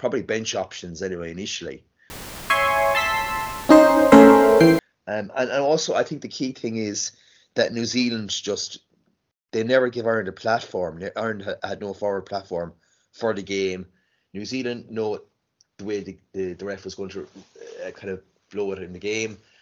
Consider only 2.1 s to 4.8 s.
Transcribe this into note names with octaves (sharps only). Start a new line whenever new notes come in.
C#5 E5 G#5 C6 C#6
A5 C6 E6 B6
C#4 D#4 C5
A3 C#4 G#4 A#4 C5 E5
E3 G5 C7